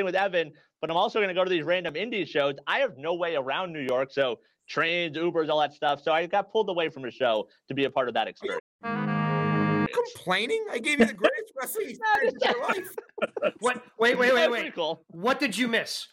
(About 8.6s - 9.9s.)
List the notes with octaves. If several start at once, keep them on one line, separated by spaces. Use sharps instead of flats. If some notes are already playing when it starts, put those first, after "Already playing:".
G#2 D#3 G#3 A#3
B3
A#3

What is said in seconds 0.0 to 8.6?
with Evan, but I'm also going to go to these random indie shows. I have no way around New York, so trains, Ubers, all that stuff. So I got pulled away from the show to be a part of that experience.